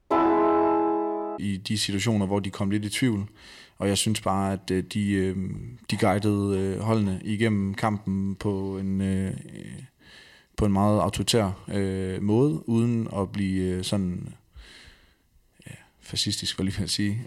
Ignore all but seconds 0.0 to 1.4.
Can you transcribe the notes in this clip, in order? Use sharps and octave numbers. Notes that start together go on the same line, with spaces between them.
G#3 E4 F#5 A5